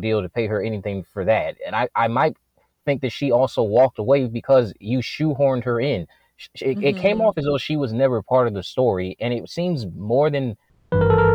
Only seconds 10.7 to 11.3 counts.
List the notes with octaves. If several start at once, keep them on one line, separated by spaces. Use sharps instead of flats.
G#1 G2 E3 B4
A#4
A4
A#4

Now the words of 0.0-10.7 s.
deal to pay her anything for that. And I, I might think that she also walked away because you shoehorned her in. Sh- It, it came Mhm. off as though she was never part of the story, and it seems more than